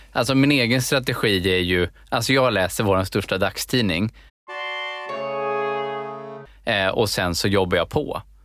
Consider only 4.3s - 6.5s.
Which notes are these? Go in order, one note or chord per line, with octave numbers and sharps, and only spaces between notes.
F#4 D5 A5 C6
C#3 A3 G#4 C#5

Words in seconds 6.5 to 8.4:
eh, och sen så jobbar jag på.